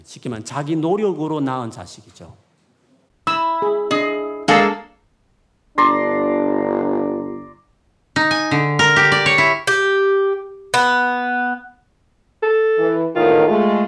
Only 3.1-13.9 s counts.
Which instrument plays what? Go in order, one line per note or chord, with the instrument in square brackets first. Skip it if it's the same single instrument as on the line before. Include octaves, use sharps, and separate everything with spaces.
[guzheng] E4 [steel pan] E6
[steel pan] G#4
[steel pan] D4 D#5 [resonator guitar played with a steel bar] G#4
[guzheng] G#3 A#3 [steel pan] D4 A5 E6 [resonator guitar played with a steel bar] G#4 A4 F5
[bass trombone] G1 [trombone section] D4 [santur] D5 A#5 C6
[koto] D#4
G#5
D3
A#4
G4
D5
C#5
E4
[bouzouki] G4
B3
[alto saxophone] A4
[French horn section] E3
[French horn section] E2 A2 D#3 [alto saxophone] F4
[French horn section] G#3 A3 [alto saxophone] F4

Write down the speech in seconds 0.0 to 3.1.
쉽게 말하면 자기 노력으로 낳은 자식이죠.